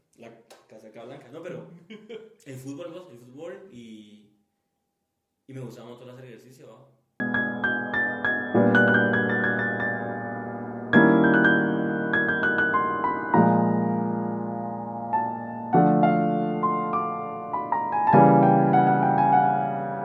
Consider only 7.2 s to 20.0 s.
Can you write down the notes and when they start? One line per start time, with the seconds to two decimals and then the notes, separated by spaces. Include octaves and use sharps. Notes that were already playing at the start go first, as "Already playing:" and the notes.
Already playing: B2 G#3 G#6
7.34 G#6
7.64 G6
7.94 A6
8.25 G#6
8.54 A#2 G3 B3 D4
8.75 F#6
8.88 F#6
8.94 G6
9.13 G#6
9.29 A6
9.44 G#6
9.59 A6
9.80 A6
10.93 D#3 G3 A#3 C#4 E4 G#6
11.24 G6
11.34 F#6
11.45 G6
12.13 G#6
12.28 G6
12.43 F#6
12.58 F#6
12.74 C6
13.04 B5
13.34 A#2 F3 G#3 A#5
15.13 A5
15.73 D3 F3 A3 D4 F#5
16.03 F5
16.63 C6
16.93 D6
17.53 B5
17.72 A#5
17.92 G#5
18.07 A5
18.13 C#3 E3 G3 A#3 G#5
18.43 G5
18.73 F#5
18.87 F#5
19.03 G5
19.18 G#5
19.33 F#5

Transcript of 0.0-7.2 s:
La casaca blanca, no, pero. El fútbol, vos, el fútbol y. Y me gustaba mucho hacer ejercicio, ¿va?